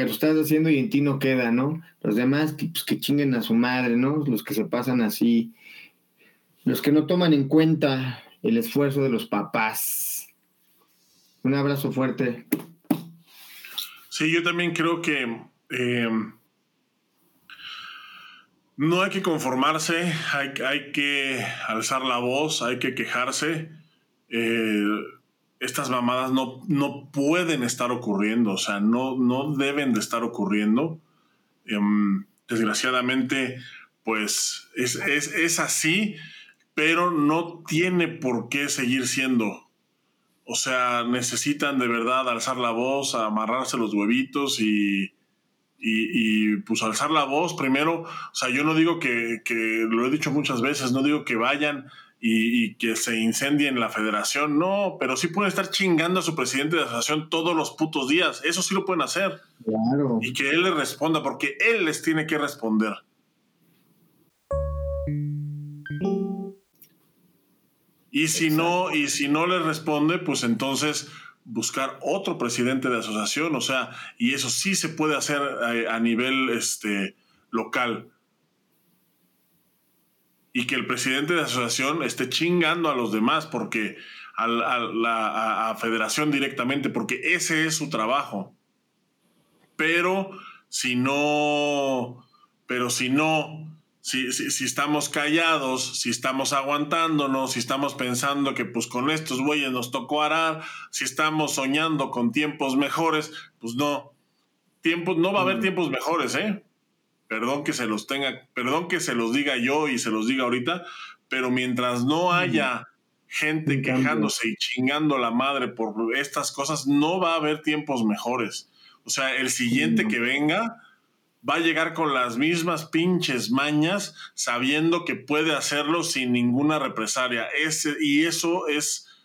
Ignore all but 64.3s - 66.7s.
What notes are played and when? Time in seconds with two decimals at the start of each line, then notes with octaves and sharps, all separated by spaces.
64.51 D2 C#5
65.07 D3
65.86 D3 G6
66.01 F#3 G3 A3 G4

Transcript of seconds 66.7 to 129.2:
Y si no, y si no les responde, pues entonces buscar otro presidente de asociación, o sea, y eso sí se puede hacer a, nivel este, local. Y que el presidente de asociación esté chingando a los demás porque a, la a federación directamente, porque ese es su trabajo. Pero si no, pero si no si, si, estamos callados, si estamos aguantándonos, si estamos pensando que pues con estos güeyes nos tocó arar, si estamos soñando con tiempos mejores, pues no. Tiempos, no va a haber mm. tiempos mejores, ¿eh? Perdón que se los tenga, perdón que se los diga yo y se los diga ahorita, pero mientras no haya gente quejándose y chingando la madre por estas cosas, no va a haber tiempos mejores. O sea, el siguiente que venga, va a llegar con las mismas pinches mañas, sabiendo que puede hacerlo sin ninguna represalia. Ese, y eso es